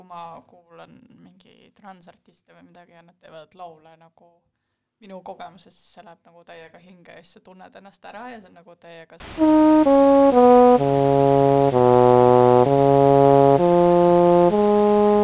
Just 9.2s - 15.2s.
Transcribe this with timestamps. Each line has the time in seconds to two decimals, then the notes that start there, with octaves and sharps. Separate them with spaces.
9.39 D#4
9.86 C#4
10.33 B3
10.79 C#3
11.72 B2
12.66 C#3
13.59 F3
14.51 G#3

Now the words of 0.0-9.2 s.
kui ma kuulan mingi transartiste või midagi ja nad teevad laule nagu minu kogemuses, see läheb nagu täiega hinge ja siis sa tunned ennast ära ja see on nagu täiega